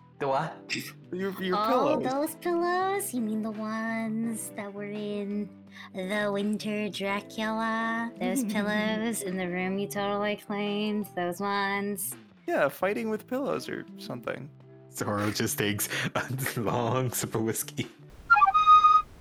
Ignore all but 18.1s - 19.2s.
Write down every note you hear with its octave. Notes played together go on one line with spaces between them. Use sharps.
F6
G#5
D6
G5
D#6